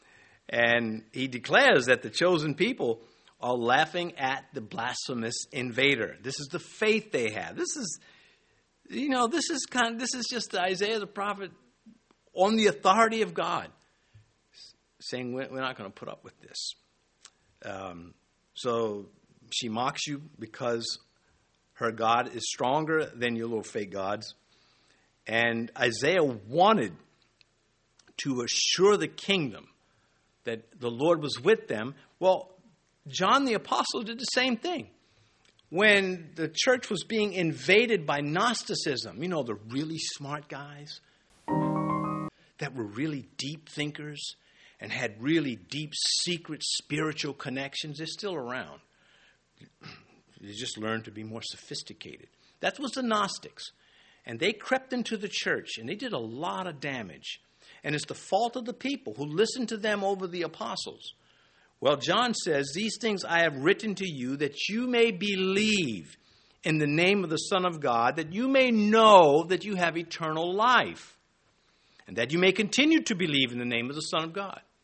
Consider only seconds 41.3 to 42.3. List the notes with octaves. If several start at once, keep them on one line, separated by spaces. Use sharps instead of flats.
D#3 G3 C4 D#4 A#5
C6
C#6
C6
D#6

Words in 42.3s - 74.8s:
that were really deep thinkers and had really deep, secret spiritual connections, they're still around. They just learned to be more sophisticated. That was the Gnostics. And they crept into the church and they did a lot of damage. And it's the fault of the people who listened to them over the apostles. Well, John says, These things I have written to you that you may believe in the name of the Son of God, that you may know that you have eternal life, and that you may continue to believe in the name of the Son of God.